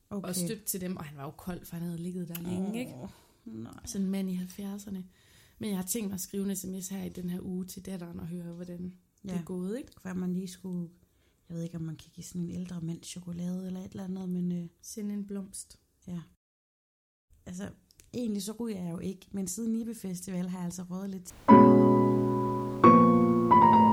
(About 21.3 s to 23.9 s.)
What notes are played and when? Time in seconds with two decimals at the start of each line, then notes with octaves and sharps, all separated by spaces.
21.48 B2 G#3 C#4 B5
22.83 A#2 F3 B3 C#6
23.51 B5
23.62 A#5
23.73 A#5